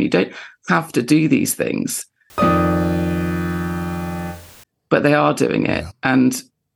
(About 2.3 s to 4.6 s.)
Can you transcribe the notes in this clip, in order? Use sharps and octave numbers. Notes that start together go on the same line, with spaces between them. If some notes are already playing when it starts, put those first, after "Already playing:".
F2 D#3 D5 D#6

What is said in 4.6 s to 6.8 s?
but they are doing it. Yeah. And